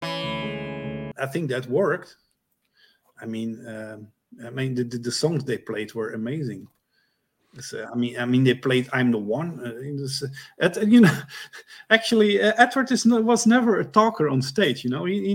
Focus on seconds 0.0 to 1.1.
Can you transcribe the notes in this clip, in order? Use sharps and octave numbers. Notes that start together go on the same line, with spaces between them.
E3 C#4
D2
G#3
C#4
D2